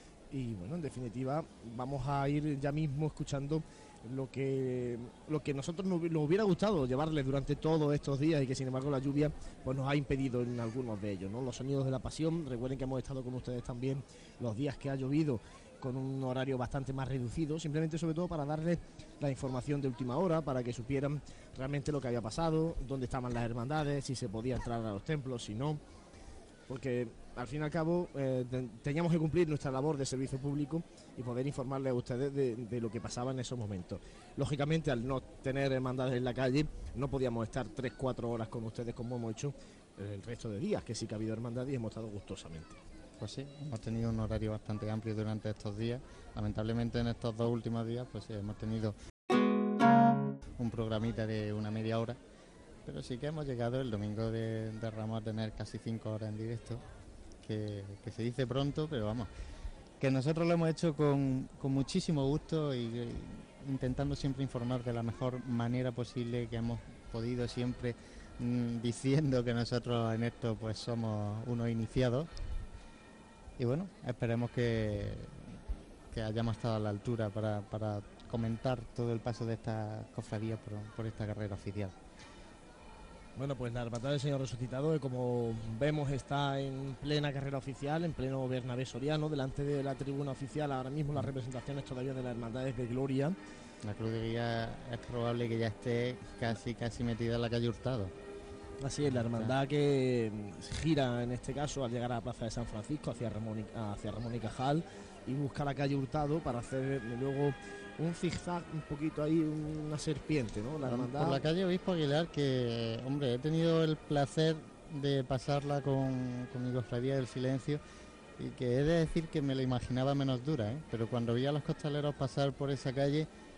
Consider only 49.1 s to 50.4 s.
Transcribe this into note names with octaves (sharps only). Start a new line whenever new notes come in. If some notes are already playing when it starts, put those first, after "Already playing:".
G#3 B3 F#4
C#3 G#3 A#3 C#4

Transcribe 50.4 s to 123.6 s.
un programita de una media hora. Pero sí que hemos llegado el domingo de, de Ramos a tener casi cinco horas en directo. Que, se dice pronto, pero vamos. Que nosotros lo hemos hecho con, con muchísimo gusto y, y intentando siempre informar de la mejor manera posible que hemos podido siempre mm, diciendo que nosotros en esto pues somos unos iniciados y bueno, esperemos que, que hayamos estado a la altura para, para comentar todo el paso de esta cofradía por, por esta carrera oficial. Bueno, pues la Hermandad del Señor Resucitado, que como vemos está en plena carrera oficial, en pleno Bernabé Soriano, delante de la tribuna oficial, ahora mismo las representaciones todavía de las Hermandades de Gloria. La cruz de guía es probable que ya esté casi casi metida en la calle Hurtado. Así es, la hermandad que mm, gira en este caso al llegar a la Plaza de San Francisco hacia Ramón y, hacia Ramón y Cajal y busca la calle Hurtado para hacer luego un zigzag un poquito ahí, una serpiente, ¿no? La hermandad... Por la calle Obispo Aguilar, que, hombre, he tenido el placer de pasarla con, con mi cofradía del silencio y que he de decir que me la imaginaba menos dura, ¿eh? pero cuando vi a los costaleros pasar por esa calle,